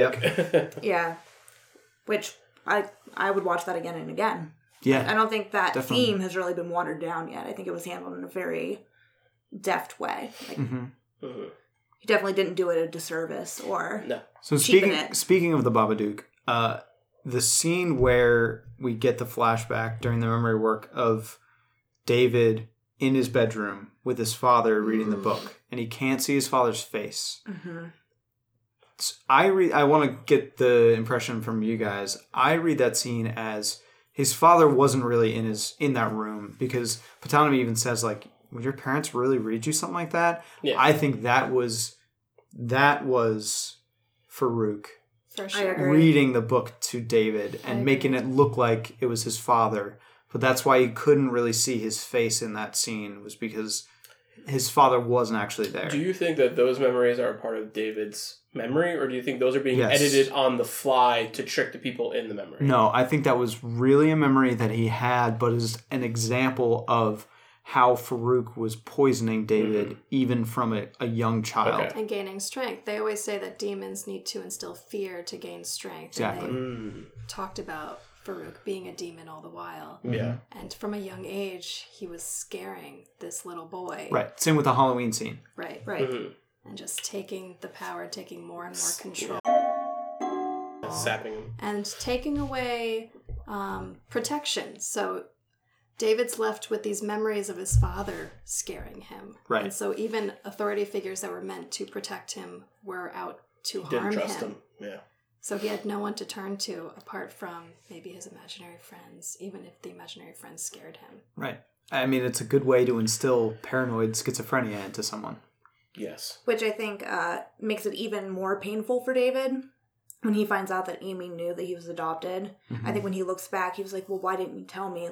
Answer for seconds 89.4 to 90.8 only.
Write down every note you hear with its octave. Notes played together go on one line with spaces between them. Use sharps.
C#4 D#5 F5 G5 C#6
D4 F#4 F#5 D6